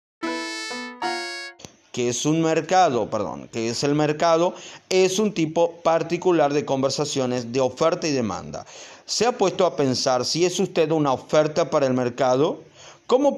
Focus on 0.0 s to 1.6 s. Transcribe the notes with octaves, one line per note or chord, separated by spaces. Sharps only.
E4 A4 B4
B3
F4 C#5 F#5 A#5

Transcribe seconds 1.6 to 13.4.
que es un mercado, perdón, que es el mercado, es un tipo particular de conversaciones de oferta y demanda. ¿Se ha puesto a pensar si es usted una oferta para el mercado? ¿Cómo